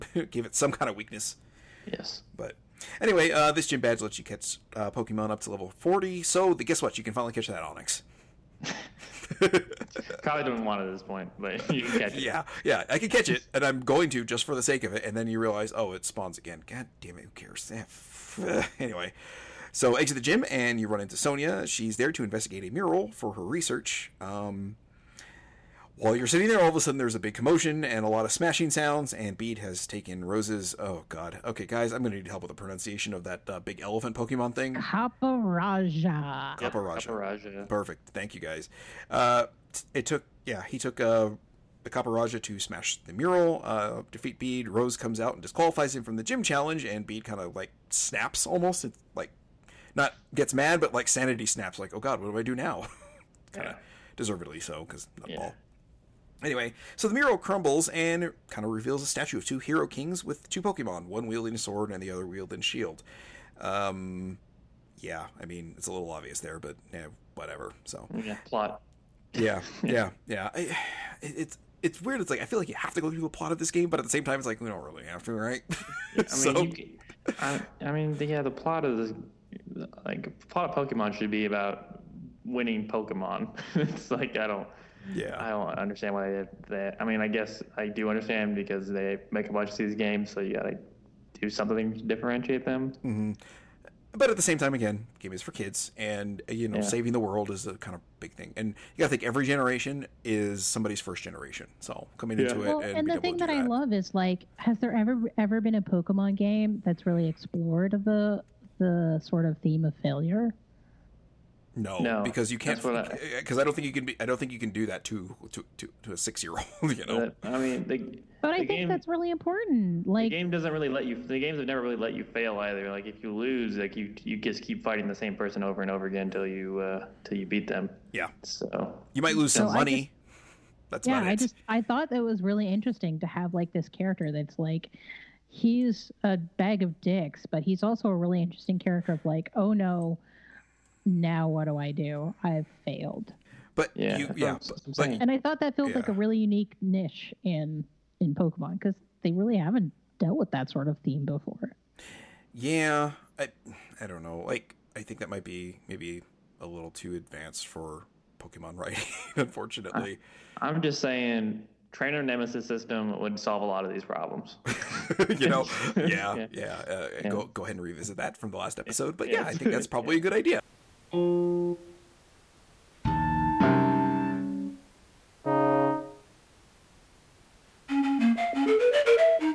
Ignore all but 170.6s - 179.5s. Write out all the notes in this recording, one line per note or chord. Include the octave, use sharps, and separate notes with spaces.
F3
A#1 D#2 D#4 A5
F#2 C3 G3 C#4
C#3 D#4
C#4
C#4
A#3
F5
C#4
A4
B4
D5
A#4
E5
D#4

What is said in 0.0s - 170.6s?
give it some kind of weakness. Yes. But Anyway, uh, this gym badge lets you catch uh, Pokemon up to level 40, so the, guess what? You can finally catch that Onix. Probably don't want it at this point, but you can catch it. Yeah, yeah, I can catch it, and I'm going to just for the sake of it, and then you realize, oh, it spawns again. God damn it, who cares? anyway, so exit the gym, and you run into Sonia. She's there to investigate a mural for her research. Um, while you're sitting there, all of a sudden there's a big commotion and a lot of smashing sounds, and Bede has taken Rose's. Oh, God. Okay, guys, I'm going to need help with the pronunciation of that uh, big elephant Pokemon thing. Copperajah. Copperajah. Copperajah. Perfect. Thank you, guys. Uh, it took, yeah, he took uh, the Copperajah to smash the mural, uh, defeat Bede. Rose comes out and disqualifies him from the gym challenge, and Bede kind of like snaps almost. It's like, not gets mad, but like sanity snaps, like, oh, God, what do I do now? kind of yeah. deservedly so, because yeah. Anyway, so the mural crumbles and kind of reveals a statue of two hero kings with two Pokemon, one wielding a sword and the other wielding a shield. Um, yeah, I mean it's a little obvious there, but yeah, whatever. So yeah, plot. Yeah, yeah, yeah. it, it's it's weird. It's like I feel like you have to go through the plot of this game, but at the same time, it's like we don't really have to, right? I mean, so, you, I, I, mean, yeah, the plot of this, like, plot of Pokemon should be about winning Pokemon. it's like I don't. Yeah. I don't understand why they, they I mean, I guess I do understand because they make a bunch of these games, so you gotta do something to differentiate them. Mm-hmm. But at the same time, again, game is for kids, and you know, yeah. saving the world is a kind of big thing. And you gotta think every generation is somebody's first generation. So coming yeah. into well, it, and, and the thing that, that, I love is like, has there ever ever been a Pokemon game that's really explored of the the sort of theme of failure? No, No, because you can't. that's what I- Because I, don't think you can be. I don't think you can do that to to to, to a six year old. You know. That- I mean, the, But I the think that's really important. Like the Like, game doesn't really let you. The games have never really let you fail either. Like if you lose, like you you just keep fighting the same person over and over again until you uh, till you beat them. yeah. So You might lose some So I money. That's yeah, about it. I just I thought that was really interesting to have like this character that's like he's a bag of dicks, but he's also a really interesting character of like, oh no, now what do I do? I've failed. but Yeah, you, yeah. what But. And I thought that feels like a really unique niche in in Pokemon because they really haven't dealt with that sort of theme before. yeah. I I don't know. Like I think that might be maybe a little too advanced for Pokemon writing. Unfortunately. I'm just saying, trainer nemesis system would solve a lot of these problems. you know, yeah, Yeah. yeah. Uh, Go go ahead and revisit that from the last episode. But Yeah. yeah, I think that's probably a good idea.